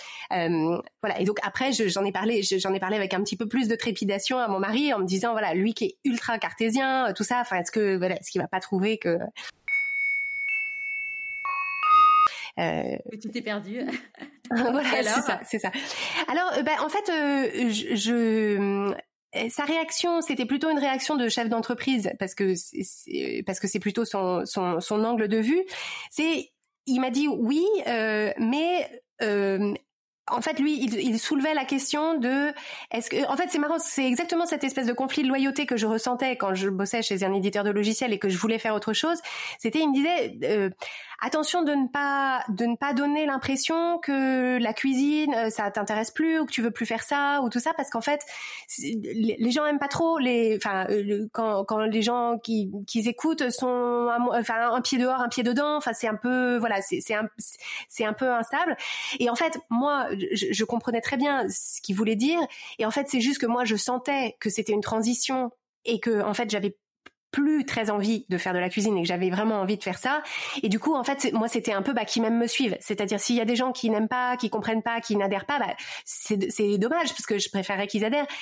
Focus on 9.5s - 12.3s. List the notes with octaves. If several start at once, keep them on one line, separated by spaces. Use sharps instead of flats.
C#7
E7
C#6
D#6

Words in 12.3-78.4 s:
euh... que tu t'es perdu Voilà, c'est ça, c'est ça. Alors, euh, ben, en fait, euh, je, je sa réaction, c'était plutôt une réaction de chef d'entreprise parce que c'est, parce que c'est plutôt son, son, son angle de vue. C'est, il m'a dit oui, euh, mais euh, en fait, lui, il, il, soulevait la question de est-ce que, en fait, c'est marrant, c'est exactement cette espèce de conflit de loyauté que je ressentais quand je bossais chez un éditeur de logiciels et que je voulais faire autre chose. C'était, il me disait, euh, attention de ne pas de ne pas donner l'impression que la cuisine euh, ça t'intéresse plus ou que tu veux plus faire ça ou tout ça parce qu'en fait les gens aiment pas trop les, enfin, euh, quand quand les gens qui qui écoutent sont, enfin, un pied dehors, un pied dedans. Enfin, c'est un peu, voilà, c'est c'est c'est un peu instable. Et en fait, moi je, comprenais très bien ce qu'il voulait dire. Et en fait, c'est juste que moi, je sentais que c'était une transition et que, en fait, j'avais plus très envie de faire de la cuisine et que j'avais vraiment envie de faire ça. Et du coup, en fait, moi, c'était un peu bah, qui même me suivent. C'est-à-dire, s'il y a des gens qui n'aiment pas, qui comprennent pas, qui n'adhèrent pas, bah, c'est dommage parce que je préférerais qu'ils adhèrent.